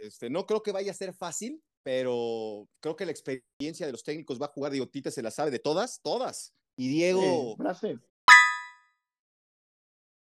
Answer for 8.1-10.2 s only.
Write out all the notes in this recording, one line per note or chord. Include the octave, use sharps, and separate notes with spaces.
B5 D#6 G#6 A6 B6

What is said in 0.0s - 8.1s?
Este, no creo que vaya a ser fácil, pero creo que la experiencia de los técnicos va a jugar. Digo, Tite se la sabe de todas, todas. Y Diego, Sí, Brasil.